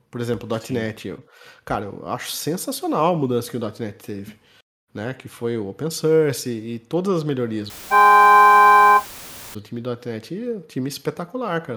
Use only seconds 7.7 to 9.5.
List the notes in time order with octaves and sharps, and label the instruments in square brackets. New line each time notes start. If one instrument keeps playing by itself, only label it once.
[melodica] G#3 G5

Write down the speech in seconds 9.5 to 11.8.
O time do .NET é um time espetacular, cara.